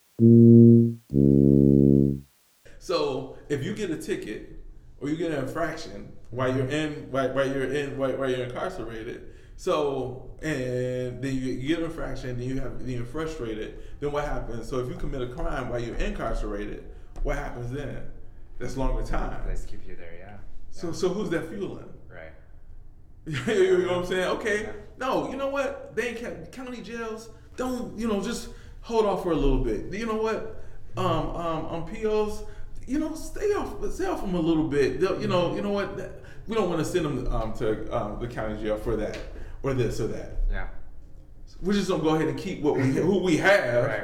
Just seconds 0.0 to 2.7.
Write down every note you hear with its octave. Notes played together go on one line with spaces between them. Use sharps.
A#2
C#2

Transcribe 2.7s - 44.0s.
So if you get a ticket or you get an infraction while you're in, while, while you're in, while, while you're incarcerated. So and then you get an infraction, then you have then you're frustrated. Then what happens? So if you commit a crime while you're incarcerated, what happens then? That's longer time. To keep you there. Yeah. So so who's that fueling? Right. you know what I'm saying? Okay, no, you know what? They ain't county jails. Don't you know? Just hold off for a little bit. You know what? Um, um, on POs, you know, stay off, stay off them a little bit. They'll- You know, you know what? We don't want to send them um, to um, the county jail for that or this or that. Yeah. We're just gonna go ahead and keep what we who we have, Right.